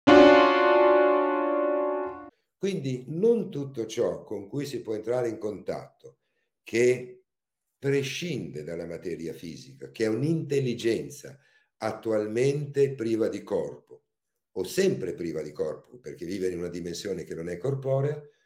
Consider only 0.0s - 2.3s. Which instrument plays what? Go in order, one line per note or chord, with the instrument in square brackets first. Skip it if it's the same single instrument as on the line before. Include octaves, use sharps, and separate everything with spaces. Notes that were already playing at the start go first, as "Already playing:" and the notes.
[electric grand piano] C#4 D4 F4 F#4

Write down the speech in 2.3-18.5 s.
Quindi non tutto ciò con cui si può entrare in contatto, che prescinde dalla materia fisica, che è un'intelligenza, attualmente priva di corpo o sempre priva di corpo perché vive in una dimensione che non è corporea,